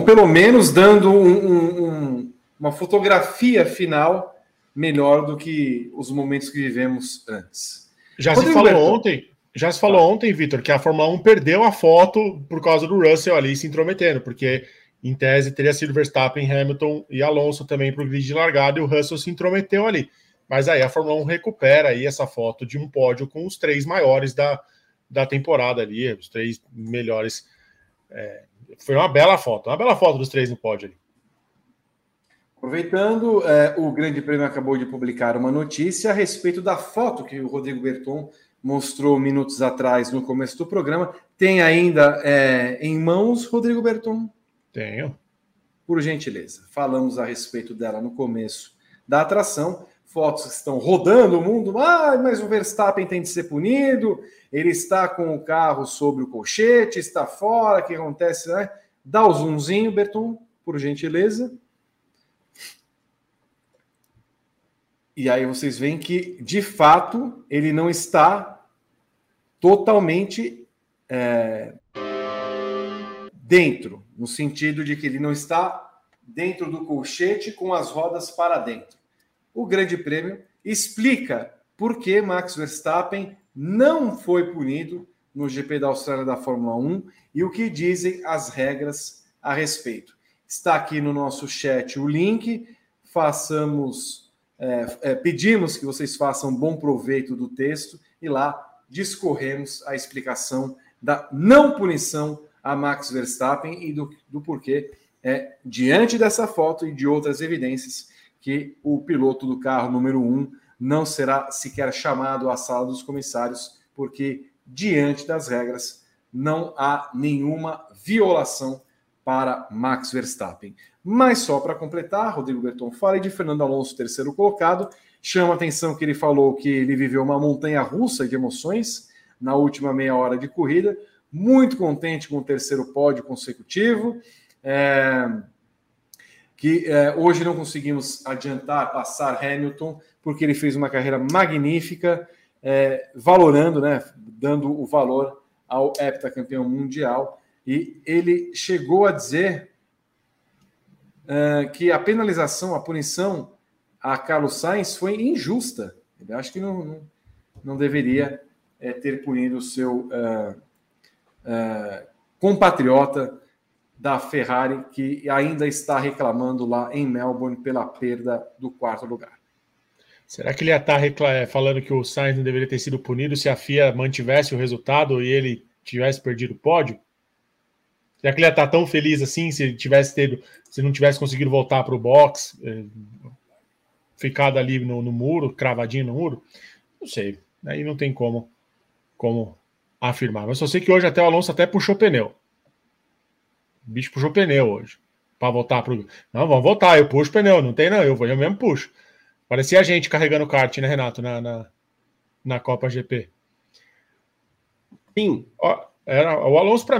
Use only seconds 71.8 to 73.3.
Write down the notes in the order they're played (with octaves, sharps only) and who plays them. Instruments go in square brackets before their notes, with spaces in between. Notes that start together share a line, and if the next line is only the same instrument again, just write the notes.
[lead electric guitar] G#3 C5 [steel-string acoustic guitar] B3 C4 D#4 [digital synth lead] G4 [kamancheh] D5 E5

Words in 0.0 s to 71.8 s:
pelo menos dando um, um, uma fotografia final melhor do que os momentos que vivemos antes. Já Rodrigo se falou ontem, já se falou ah. ontem, Vitor, que a Fórmula 1 perdeu a foto por causa do Russell ali se intrometendo, porque em tese teria sido Verstappen, Hamilton e Alonso também para o grid de largada e o Russell se intrometeu ali. Mas aí a Fórmula 1 recupera aí essa foto de um pódio com os três maiores da, da temporada ali, os três melhores. É, foi uma bela foto, uma bela foto dos três no pódio ali. Aproveitando, é, o Grande Prêmio acabou de publicar uma notícia a respeito da foto que o Rodrigo Berton mostrou minutos atrás no começo do programa. Tem ainda é, em mãos, Rodrigo Berton? Tenho. Por gentileza, falamos a respeito dela no começo da atração. Fotos que estão rodando o mundo. Ah, mas o Verstappen tem de ser punido. Ele está com o carro sobre o colchete, está fora. O que acontece? Né? Dá o zoomzinho, Berton, por gentileza. E aí vocês veem que, de fato, ele não está totalmente é,